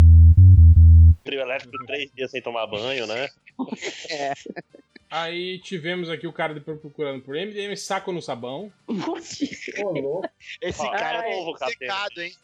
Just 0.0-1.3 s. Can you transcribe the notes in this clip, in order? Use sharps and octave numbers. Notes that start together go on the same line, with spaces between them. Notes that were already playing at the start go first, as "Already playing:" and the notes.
Already playing: E2
F#2
E2
E2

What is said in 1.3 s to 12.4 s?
trio elétrico três dias sem tomar banho, né? É. Aí tivemos aqui o cara depois procurando por MDM Saco no Sabão. Ô, louco. Esse Ó, cara é é novo, Catena. obcecado, hein?